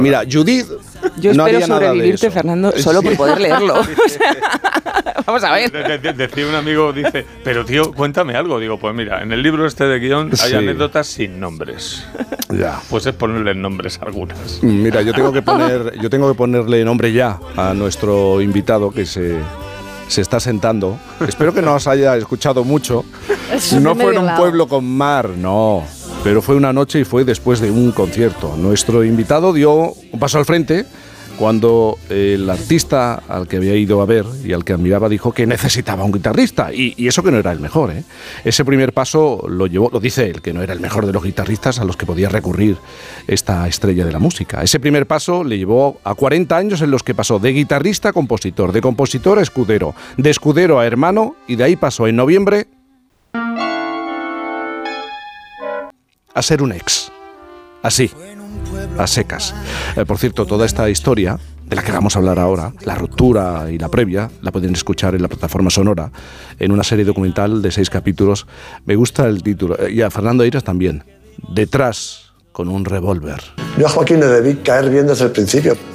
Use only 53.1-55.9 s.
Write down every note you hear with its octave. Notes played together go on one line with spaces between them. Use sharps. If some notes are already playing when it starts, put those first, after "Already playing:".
A#3 D6
D3 C#4 D4 E4 E5 F5 G5 C#6
C4 D4 A4
G#5 A6
G#3 C#4 B4 D5 D#5 C6